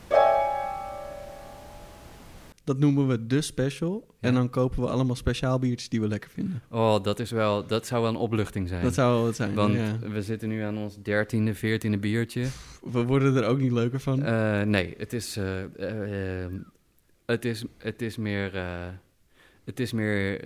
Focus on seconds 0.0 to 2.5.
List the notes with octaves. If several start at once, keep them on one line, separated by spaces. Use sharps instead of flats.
C#5 D5 E5 G5 G#5